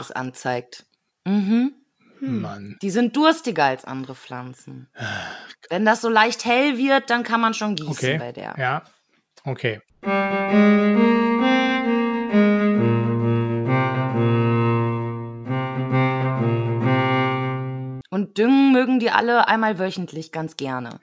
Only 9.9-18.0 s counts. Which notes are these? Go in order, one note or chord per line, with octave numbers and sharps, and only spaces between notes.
G3
G#3
A#3
C4
A#3
G#3
A#2
A#2
C3
A#2
C3
C3
A#2
C3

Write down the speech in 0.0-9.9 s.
das anzeigt. Mhm. Mann. Die sind durstiger als andere Pflanzen. Wenn das so leicht hell wird, dann kann man schon gießen Okay. bei der. Ja. Okay.